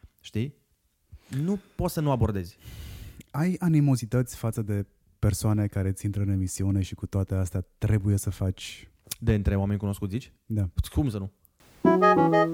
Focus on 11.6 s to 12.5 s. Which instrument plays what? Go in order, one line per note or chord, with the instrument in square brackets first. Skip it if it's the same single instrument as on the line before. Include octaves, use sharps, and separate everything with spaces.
[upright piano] F#3 [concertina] E4
[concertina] G#4 D#5 G#5
[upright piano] E3 [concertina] C#4
[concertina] G#4 D#5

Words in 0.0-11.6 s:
știi? Nu poți să nu abordezi. Ai animozități față de persoane care ți intră în emisiune și cu toate astea trebuie să faci... De între oameni cunoscuți, zici? Da. Cum să nu?